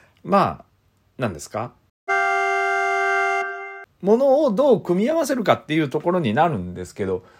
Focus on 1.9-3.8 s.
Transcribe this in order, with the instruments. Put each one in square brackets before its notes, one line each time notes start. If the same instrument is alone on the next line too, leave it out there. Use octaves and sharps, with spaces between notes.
[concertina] G4 F5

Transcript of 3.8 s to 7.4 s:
ものをどう組み合わせるかっていうところになるんですけど、